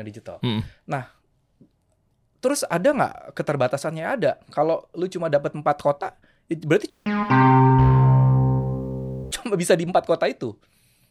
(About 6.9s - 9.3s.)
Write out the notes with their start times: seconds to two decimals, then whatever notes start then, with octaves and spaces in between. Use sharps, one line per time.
7.06 G#3
7.30 C3 G4
7.78 C2